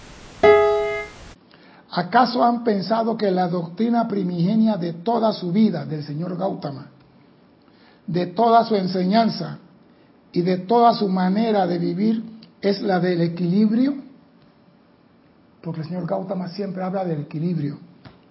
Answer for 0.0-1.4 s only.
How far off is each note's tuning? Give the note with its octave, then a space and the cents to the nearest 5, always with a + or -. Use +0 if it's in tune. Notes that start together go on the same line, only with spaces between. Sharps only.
G#4 +0 E5 +0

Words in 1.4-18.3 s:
¿acaso han pensado que la doctrina primigenia de toda su vida del señor Gautama, de toda su enseñanza y de toda su manera de vivir es la del equilibrio? Porque el señor Gautama siempre habla del equilibrio,